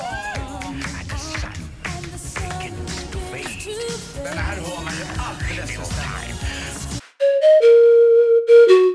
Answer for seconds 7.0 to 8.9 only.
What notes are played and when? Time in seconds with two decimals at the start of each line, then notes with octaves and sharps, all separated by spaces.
7.20 C#5
7.41 D#5
7.62 A#4
8.47 A#4
8.68 F#4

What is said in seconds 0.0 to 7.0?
And the sun begins to fade. Den här hör man ju alldeles för time